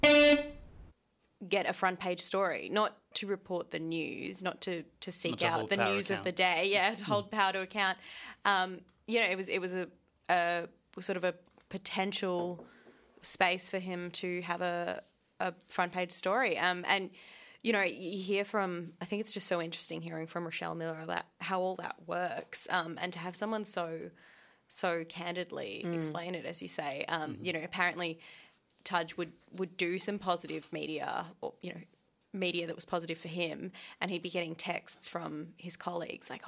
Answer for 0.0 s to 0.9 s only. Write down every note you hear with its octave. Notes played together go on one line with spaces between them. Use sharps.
D4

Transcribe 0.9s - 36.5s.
get a front page story, not to report the news, not to, to seek to out the news of the day, yeah, to hold power to account. Um, you know, it was it was a, a sort of a potential space for him to have a a front page story. Um, and you know, you hear from I think it's just so interesting hearing from Rochelle Miller about how all that works, um, and to have someone so so candidly explain it, as you say. Um, You know, apparently Tudge would would do some positive media, or you know, media that was positive for him, and he'd be getting texts from his colleagues like,